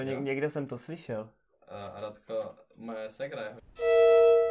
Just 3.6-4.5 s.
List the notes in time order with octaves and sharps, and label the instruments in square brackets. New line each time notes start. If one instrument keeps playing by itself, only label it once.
[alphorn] A#4 [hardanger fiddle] E5